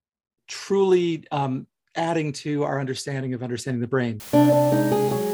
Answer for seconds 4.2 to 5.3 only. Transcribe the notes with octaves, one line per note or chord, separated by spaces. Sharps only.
C3 D4
D4
G#3 D#4
G#4
F#3 G#4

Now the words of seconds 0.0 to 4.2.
truly um, adding to our understanding of understanding the brain?